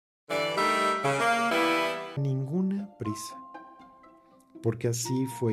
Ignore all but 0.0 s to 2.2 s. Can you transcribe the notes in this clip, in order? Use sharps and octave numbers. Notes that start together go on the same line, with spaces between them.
G2 D3 E3 D5
G3 A3 D#4 A#4 E5
C#3
A#3
E3 G3 B3 E4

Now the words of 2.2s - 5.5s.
ninguna prisa, porque así fue